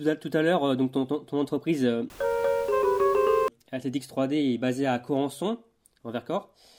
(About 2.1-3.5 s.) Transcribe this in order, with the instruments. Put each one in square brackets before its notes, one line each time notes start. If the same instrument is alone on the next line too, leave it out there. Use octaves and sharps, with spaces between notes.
[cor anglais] A#4 [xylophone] C#5
[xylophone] C#5
[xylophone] G#4 [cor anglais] C5
[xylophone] G4 [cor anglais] B4
[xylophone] G4 [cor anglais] C#5
[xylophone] G#4 [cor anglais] C5
[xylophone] A4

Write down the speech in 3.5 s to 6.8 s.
Athletics 3D est basé à Corançon, en Vercors,